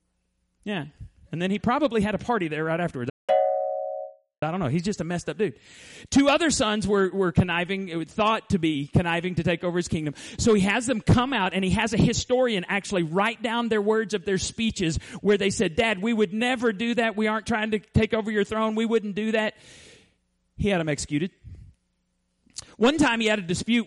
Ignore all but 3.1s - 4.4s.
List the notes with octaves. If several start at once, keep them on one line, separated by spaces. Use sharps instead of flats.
C#5 D#5 F#5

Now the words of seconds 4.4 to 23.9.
I don't know. He's just a messed up dude. Two other sons were, were conniving, thought to be conniving to take over his kingdom. So he has them come out and he has a historian actually write down their words of their speeches where they said, Dad, we would never do that. We aren't trying to take over your throne. We wouldn't do that. He had them executed. One time he had a dispute